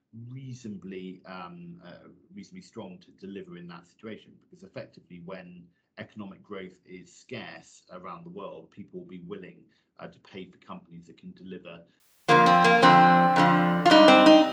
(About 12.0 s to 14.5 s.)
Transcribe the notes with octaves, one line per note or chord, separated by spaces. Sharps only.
F2 D3 F3 A#3
C4
A#3
F2 D3 F3 C4
F2 D3 F3
F4
G#2 G3 D#4
C4
D#4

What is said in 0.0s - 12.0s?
reasonably um, uh, reasonably strong to deliver in that situation because effectively when economic growth is scarce around the world people will be willing uh, to pay for companies that can deliver